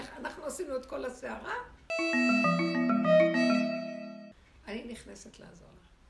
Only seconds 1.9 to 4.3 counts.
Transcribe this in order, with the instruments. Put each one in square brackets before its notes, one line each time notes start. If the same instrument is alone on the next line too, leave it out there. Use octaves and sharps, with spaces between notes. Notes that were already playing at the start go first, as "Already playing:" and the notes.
Already playing: [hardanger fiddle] E5
[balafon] E4
B3
G#3
F3
E4
B3
G#3
[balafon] F3 [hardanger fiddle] D#5
[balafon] E4
[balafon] B3 [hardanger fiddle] E5
[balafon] G#3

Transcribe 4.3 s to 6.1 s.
אני נכנסת לעזור לך.